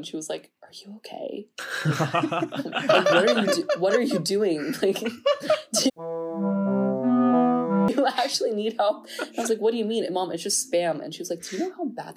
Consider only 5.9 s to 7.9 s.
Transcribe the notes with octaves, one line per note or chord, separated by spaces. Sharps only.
E3
G3
C3
B3
E3
G3